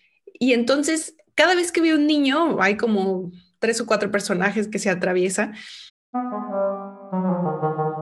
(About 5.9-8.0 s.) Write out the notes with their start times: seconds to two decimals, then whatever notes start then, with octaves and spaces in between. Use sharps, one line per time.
6.14 B3
6.32 G#3
6.47 G3
7.12 F#3
7.23 F#3
7.30 F3
7.45 D#3
7.62 D#3
7.78 D#3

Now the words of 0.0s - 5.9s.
Y entonces, cada vez que ve un niño, hay como tres o cuatro personajes que se atraviesa,